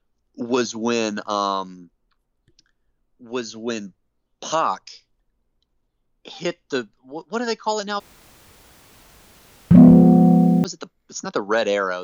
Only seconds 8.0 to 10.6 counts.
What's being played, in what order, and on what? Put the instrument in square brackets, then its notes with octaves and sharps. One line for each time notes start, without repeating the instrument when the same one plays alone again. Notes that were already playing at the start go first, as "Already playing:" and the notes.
[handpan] F3 G#3 B3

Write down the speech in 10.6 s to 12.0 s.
Is it the? It's not the red arrow.